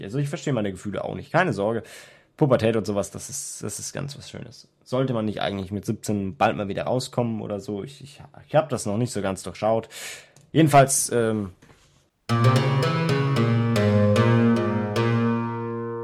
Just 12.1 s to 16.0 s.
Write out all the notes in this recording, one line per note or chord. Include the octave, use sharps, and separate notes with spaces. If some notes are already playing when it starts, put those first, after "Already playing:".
A#2
C3
C#3
E3
C#3
A#2
G#2
A#2
G#2
A#2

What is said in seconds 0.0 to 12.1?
Also ich verstehe meine Gefühle auch nicht. Keine Sorge. Pubertät und sowas, das ist, das ist ganz was Schönes. Sollte man nicht eigentlich mit 17 bald mal wieder rauskommen oder so? Ich, ich, ich habe das noch nicht so ganz durchschaut. Jedenfalls, ähm,